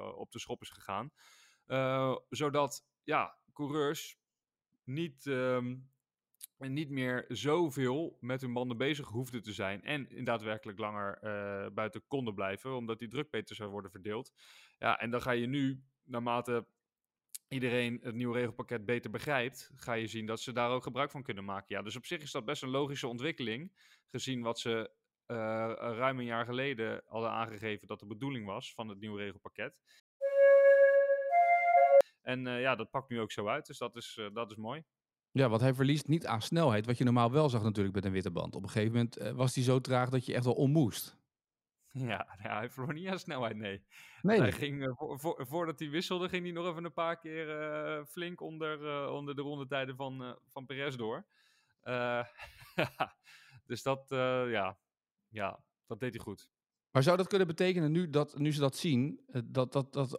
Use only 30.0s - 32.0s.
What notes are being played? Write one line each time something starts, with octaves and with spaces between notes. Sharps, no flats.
C#5
F5
C#5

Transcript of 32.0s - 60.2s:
En eh, ja, dat pakt nu ook zo uit, dus dat is, dat is mooi. Ja, want hij verliest niet aan snelheid, wat je normaal wel zag natuurlijk met een witte band. Op een gegeven moment eh, was hij zo traag dat je echt wel om moest. Ja, hij verloor niet aan snelheid, nee. Nee, Hij ging, eh, voor, voor- voordat hij wisselde, ging hij nog even een paar keer eh, flink onder, onder de rondetijden van, van Perez door. Dus dat, ja, ja, dat deed hij goed. Maar zou dat kunnen betekenen nu, dat, nu ze dat zien, eh, dat, dat dat